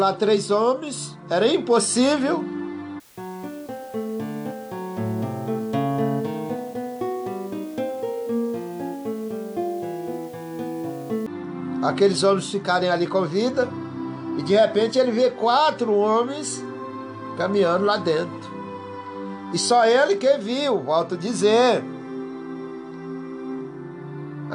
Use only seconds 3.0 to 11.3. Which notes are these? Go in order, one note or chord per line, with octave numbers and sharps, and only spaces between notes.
F#3
D4
C4
A3
D3
C4
F#3
A2
C3
A3
C#3
A3
D#3
B3
B3
F#4
G3
D#4
C4
A#4
A#3
F3
C#4
A3
G3
F4
E3
B3
E3
B3
C#3
A3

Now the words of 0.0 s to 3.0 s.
lá três homens, era impossível